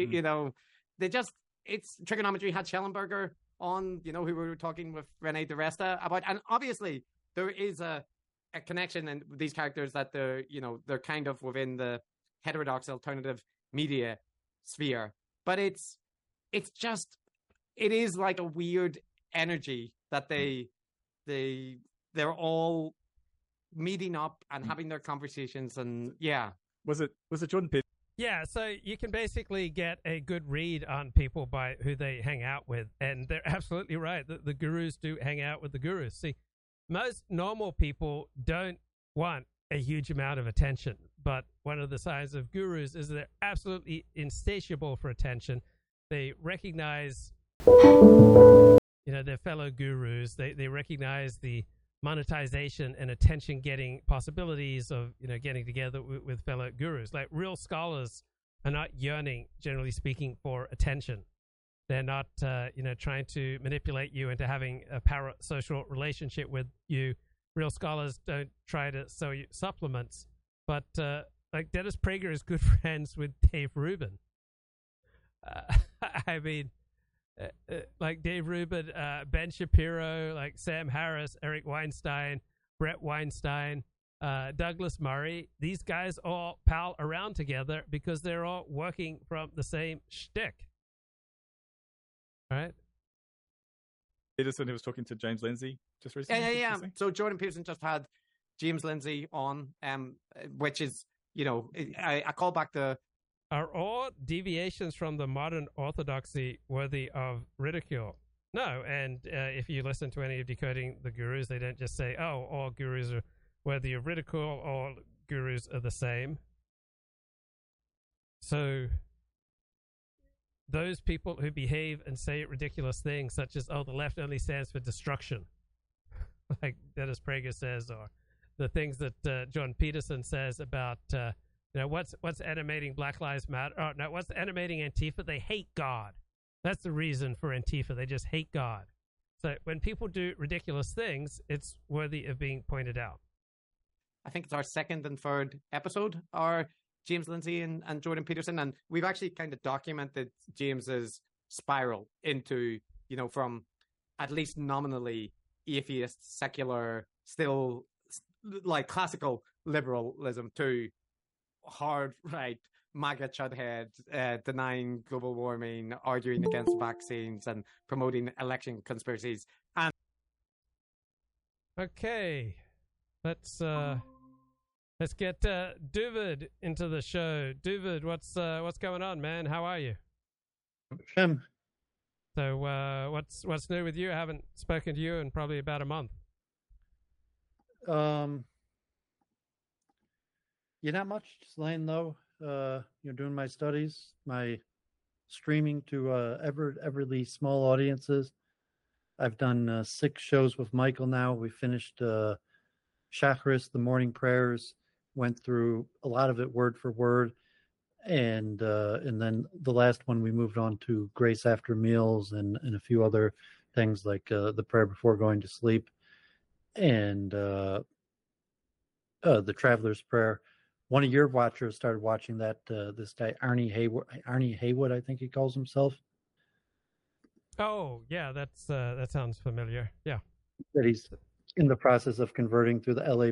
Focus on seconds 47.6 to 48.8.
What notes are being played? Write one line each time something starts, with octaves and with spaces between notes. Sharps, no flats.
B4
D4
A3
A2
B4
D4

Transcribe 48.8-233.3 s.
you know, their fellow gurus. They they recognize the monetization and attention getting possibilities of you know getting together with, with fellow gurus. Like real scholars are not yearning, generally speaking, for attention. They're not, uh, you know, trying to manipulate you into having a parasocial relationship with you real scholars don't try to sell you supplements, but uh, like Dennis Prager is good friends with Dave Rubin. Uh, I mean, like Dave Rubin, uh, Ben Shapiro, like Sam Harris, Eric Weinstein, Bret Weinstein, uh, Douglas Murray. These guys all pal around together because they're all working from the same shtick. Right? Peterson, who was talking to James Lindsay just recently. Yeah, yeah, yeah. So Jordan Peterson just had James Lindsay on, um, which is you know, I, I call back the. Are all deviations from the modern orthodoxy worthy of ridicule? No, and uh, if you listen to any of decoding the gurus, they don't just say, "Oh, all gurus are worthy of ridicule. All gurus are the same." So those people who behave and say ridiculous things, such as, oh, the left only stands for destruction, like Dennis Prager says, or the things that uh, John Peterson says about, uh, you know, what's what's animating Black Lives Matter? Oh, no, what's animating Antifa? They hate God. That's the reason for Antifa. They just hate God. So when people do ridiculous things, it's worthy of being pointed out. I think it's our second and third episode, our James Lindsay and, and Jordan Peterson, and we've actually kind of documented James's spiral into, you know, from at least nominally atheist, secular, still like classical liberalism to hard right MAGA chudhead, uh, denying global warming, arguing against vaccines, and promoting election conspiracies. And okay, let's uh, let's get uh, Duvid into the show. Duvid, what's uh, what's going on, man? How are you? Shem. So, uh, what's what's new with you? I haven't spoken to you in probably about a month. Um, yeah, not much. Just laying low. Uh, you know, doing my studies, my streaming to uh, ever everly small audiences. I've done uh, six shows with Michael now. We finished uh, Shacharis, the morning prayers. Went through a lot of it word for word, and uh, and then the last one we moved on to grace after meals and and a few other things like uh, the prayer before going to sleep, and uh, uh, the traveler's prayer. One of your watchers started watching that. Uh, this guy Arnie Haywood, Arnie Haywood, I think he calls himself. Oh yeah, that's uh, that sounds familiar. Yeah, that he's in the process of converting through the L.A.